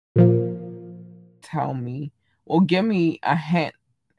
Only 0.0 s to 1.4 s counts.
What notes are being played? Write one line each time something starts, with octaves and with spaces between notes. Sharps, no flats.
A#2 F3 A#3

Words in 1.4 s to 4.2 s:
tell me or give me a hint